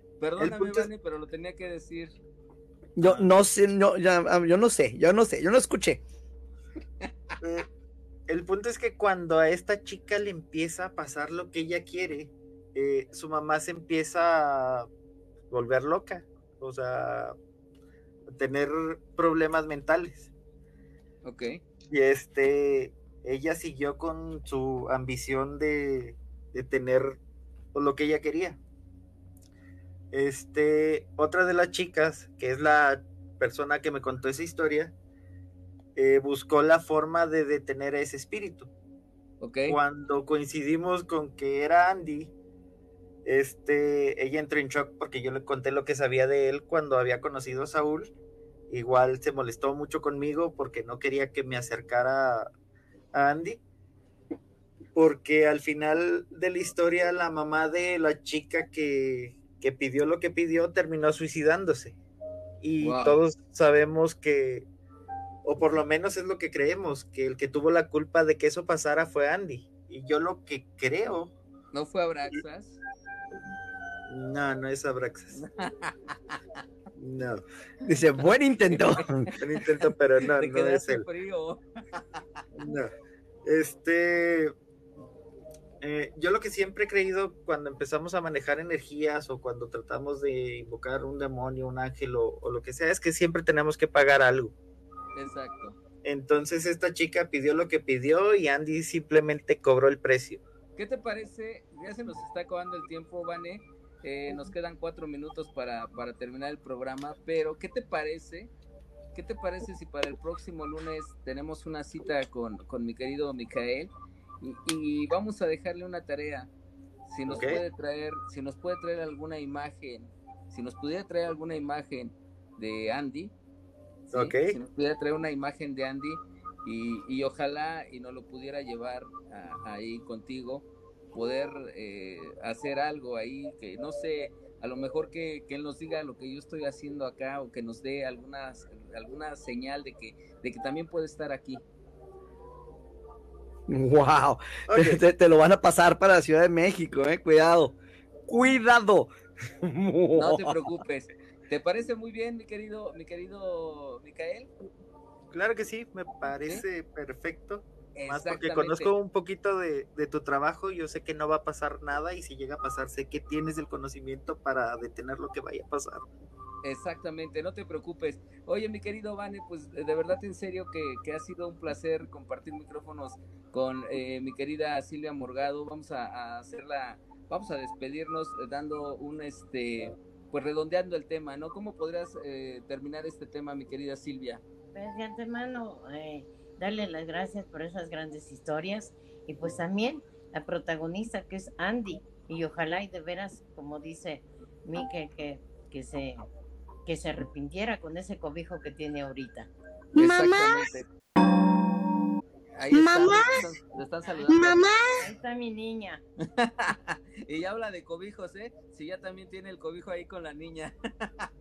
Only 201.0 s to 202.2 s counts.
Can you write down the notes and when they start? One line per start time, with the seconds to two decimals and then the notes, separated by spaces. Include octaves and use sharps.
201.16 F#3 G#3 D4 A#5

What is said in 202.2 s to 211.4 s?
Ahí está, Mamá. le están- le están saludando. Mamá, Ahí está mi niña. y ya habla de cobijos, ¿eh? Si ya también tiene el cobijo ahí con la niña.